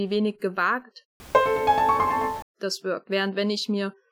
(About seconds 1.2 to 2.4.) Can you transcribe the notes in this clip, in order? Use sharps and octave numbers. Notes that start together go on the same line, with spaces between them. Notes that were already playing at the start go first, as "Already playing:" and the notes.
C5
A4
A4
G#5
A5
C#6
C6
A5
A5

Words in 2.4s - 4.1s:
das wirkt. Während wenn ich mir